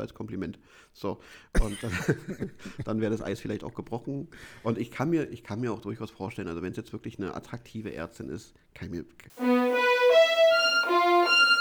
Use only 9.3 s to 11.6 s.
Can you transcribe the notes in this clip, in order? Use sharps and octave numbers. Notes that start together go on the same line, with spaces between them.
B3
B4
E5
F6
F4
F6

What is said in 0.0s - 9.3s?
als Kompliment. So, und dann, dann wäre das Eis vielleicht auch gebrochen. Und ich kann mir, ich kann mir auch durchaus vorstellen, also wenn es jetzt wirklich eine attraktive Ärztin ist, kann mir,